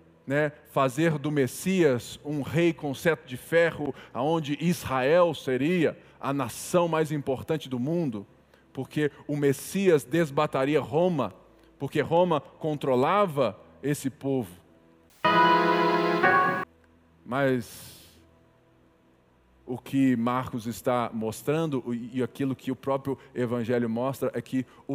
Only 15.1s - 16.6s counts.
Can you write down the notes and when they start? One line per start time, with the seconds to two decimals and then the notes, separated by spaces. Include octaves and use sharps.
15.25 E3 F3 G#3 B4 D#5
16.23 F#4 G4 C#5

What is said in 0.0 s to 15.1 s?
né, fazer do Messias um rei com cetro de ferro, aonde Israel seria a nação mais importante do mundo, porque o Messias desbataria Roma, porque Roma controlava esse povo.